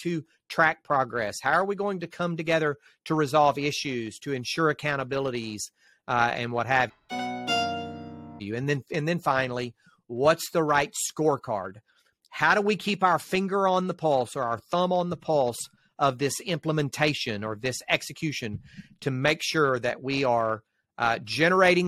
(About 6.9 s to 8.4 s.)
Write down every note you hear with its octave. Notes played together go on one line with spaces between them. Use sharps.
B2 F#3 B3 F#5
F#2 D#3 A#3 D4 F5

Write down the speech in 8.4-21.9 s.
you? And then and then finally What's the right scorecard? How do we keep our finger on the pulse or our thumb on the pulse of this implementation or this execution to make sure that we are uh, generating